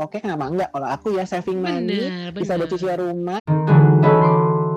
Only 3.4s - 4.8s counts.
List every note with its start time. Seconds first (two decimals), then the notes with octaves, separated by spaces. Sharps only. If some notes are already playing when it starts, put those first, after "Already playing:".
3.47 D#3 C4
3.67 D3 E3 F#3 G#3 F#4 G#4
4.02 C#4 A4 B4 C#5 D#5 E5
4.22 C6 D6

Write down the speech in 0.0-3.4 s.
oke okay, kenapa enggak kalau aku ya saving money bener, bisa buat cicilan rumah